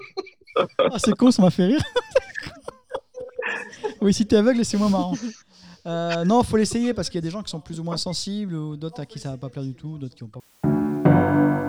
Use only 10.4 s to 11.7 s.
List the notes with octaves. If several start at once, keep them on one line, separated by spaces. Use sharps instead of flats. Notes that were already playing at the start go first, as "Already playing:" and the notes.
D2
G1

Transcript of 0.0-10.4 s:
Ah, c'est con, ça m'a fait rire. oui, si t'es aveugle, c'est moins marrant. Euh, non, faut l'essayer parce qu'il y a des gens qui sont plus ou moins sensibles ou d'autres à qui ça va pas plaire du tout, d'autres qui vont pas